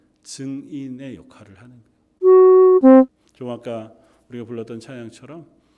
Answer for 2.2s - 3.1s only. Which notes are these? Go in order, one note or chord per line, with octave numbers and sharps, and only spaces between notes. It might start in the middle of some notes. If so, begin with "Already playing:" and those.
F#4
C4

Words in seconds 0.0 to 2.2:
증인의 역할을 하는 거예요.